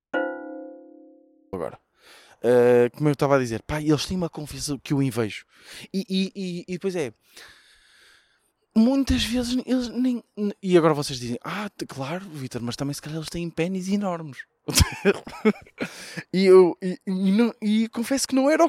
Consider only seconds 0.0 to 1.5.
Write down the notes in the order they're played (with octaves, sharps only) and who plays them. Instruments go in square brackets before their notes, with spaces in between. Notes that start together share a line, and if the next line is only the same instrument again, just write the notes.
[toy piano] C#4 D#4 F4 B4 C5 F5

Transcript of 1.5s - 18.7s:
agora. Uh, como eu estava a dizer, pá, eles têm uma confiança que eu invejo. E, e, e, e depois é muitas vezes eles nem. E agora vocês dizem, ah, claro, Vitor, mas também se calhar eles têm pênis enormes. e eu e, e, não, e, confesso que não era o